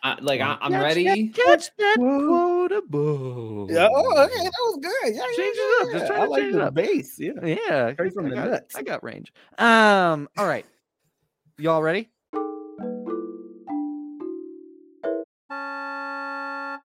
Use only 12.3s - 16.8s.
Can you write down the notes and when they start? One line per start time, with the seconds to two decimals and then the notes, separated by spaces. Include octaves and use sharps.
12.33 D#4 G#4 A4 G5 D6
12.78 G3 A#3 B4
13.06 E4 F4 A4 D6
13.67 D4 F5 G5
14.20 E4 F#4
15.03 E4 G#4 A#4 B4 C#5 E5
15.50 C#4 A5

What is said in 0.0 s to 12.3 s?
I, like I, I'm Catch ready. Catch that Whoa. quotable. Yeah, oh, okay, that was good. Yeah, Change yeah, it up, just yeah. try I to like change it the up. bass. Yeah. Yeah, Straight from I the got, nuts. I got range. Um, all right. Y'all ready?